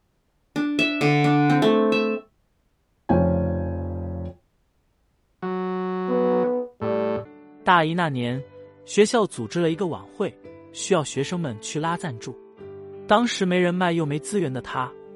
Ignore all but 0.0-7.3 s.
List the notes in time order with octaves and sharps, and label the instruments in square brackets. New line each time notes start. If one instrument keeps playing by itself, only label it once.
[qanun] D4
E5
D3
D4
C4
A3
E5
[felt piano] F1 C#3 F3 C#4 G5 G#5
[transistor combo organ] F#3
[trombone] B3
[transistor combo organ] A2 [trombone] G3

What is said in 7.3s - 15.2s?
大一那年，学校组织了一个晚会，需要学生们去拉赞助。当时没人脉又没资源的他。